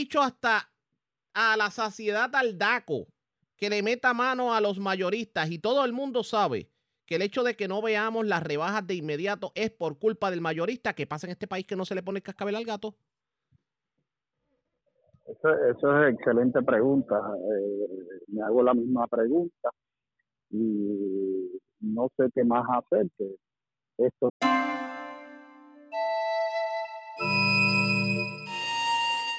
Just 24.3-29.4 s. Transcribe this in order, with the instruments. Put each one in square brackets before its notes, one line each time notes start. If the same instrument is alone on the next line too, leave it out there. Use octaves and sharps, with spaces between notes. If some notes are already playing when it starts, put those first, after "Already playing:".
[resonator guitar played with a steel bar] C4 D4 F5
[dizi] E5 [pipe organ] A5
[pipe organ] A#2 D3 G3 [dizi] B5 [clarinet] E6 [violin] D#7
[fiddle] A#5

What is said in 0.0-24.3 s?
dicho hasta a la saciedad al DACO que le meta mano a los mayoristas y todo el mundo sabe que el hecho de que no veamos las rebajas de inmediato es por culpa del mayorista que pasa en este país que no se le pone el cascabel al gato. Eso, eso es excelente pregunta. Eh, me hago la misma pregunta y no sé qué más hacer que esto